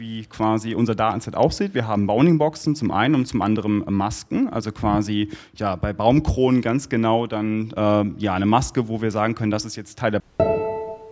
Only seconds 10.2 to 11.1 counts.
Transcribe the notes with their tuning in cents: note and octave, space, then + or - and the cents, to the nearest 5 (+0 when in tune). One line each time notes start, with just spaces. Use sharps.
A4 +0 E5 +0